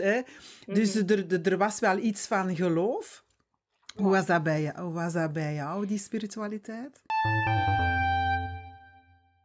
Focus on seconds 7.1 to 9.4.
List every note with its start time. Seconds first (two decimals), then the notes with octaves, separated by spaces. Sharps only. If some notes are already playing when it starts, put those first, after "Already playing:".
Already playing: A5
7.25 A2
7.46 A2 G5
7.57 G2
7.67 G2
7.79 F2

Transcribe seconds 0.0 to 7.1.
Hè. Dus mhm. er, er was wel iets van geloof. Hoe was, dat bij jou, hoe was dat bij jou, die spiritualiteit?